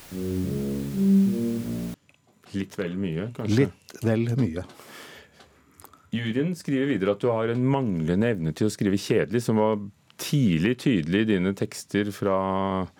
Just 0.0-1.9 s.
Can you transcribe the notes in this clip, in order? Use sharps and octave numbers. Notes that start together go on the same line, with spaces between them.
F#2
C#2
G3
A#2
A#1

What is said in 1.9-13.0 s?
Litt vel mye, kanskje? Litt vel mye. Juryen skriver videre at du har en manglende evne til å skrive kjedelig, som var tidlig tydelig i dine tekster fra,